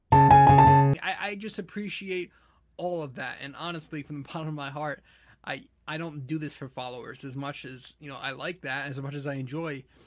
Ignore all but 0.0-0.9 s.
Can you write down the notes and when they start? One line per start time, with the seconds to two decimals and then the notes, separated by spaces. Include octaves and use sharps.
0.12 C#3 A5
0.31 C#3 G#5
0.47 C#3 G#5
0.58 A5
0.67 C#3